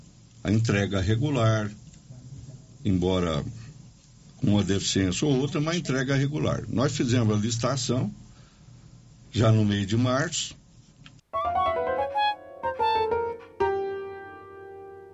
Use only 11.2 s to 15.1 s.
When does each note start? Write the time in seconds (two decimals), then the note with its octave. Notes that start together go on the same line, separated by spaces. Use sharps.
11.33 E5 C#6
11.41 D6
11.45 F5
11.55 F#5 C#6
11.66 E5
11.76 B4
11.87 C5
11.98 C#5 G#5
12.15 G#5
12.63 C5 A#5
12.79 A#4 A5
12.95 A4
13.11 A#4
13.60 G4 A#5